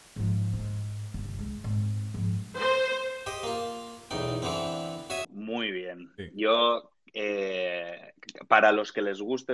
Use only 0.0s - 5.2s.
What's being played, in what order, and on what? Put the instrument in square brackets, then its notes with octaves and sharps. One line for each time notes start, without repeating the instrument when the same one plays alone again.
[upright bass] G#2 F3
G#2
G1 C2
G#3
G#2 C4
G#2 F3
[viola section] C5
[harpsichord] G4 C5 D#5
A#3 F4
B1 E2 D#4 G5
D3 E3 B3 C4
F#4 C#5 E5 D#6